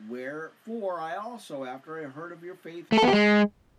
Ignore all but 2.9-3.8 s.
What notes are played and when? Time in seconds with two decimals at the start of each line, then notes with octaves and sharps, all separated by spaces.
2.92 A3
2.97 A4
3.02 B3
3.08 G4
3.13 G#3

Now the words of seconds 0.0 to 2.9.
wherefore I also, after I heard of your faith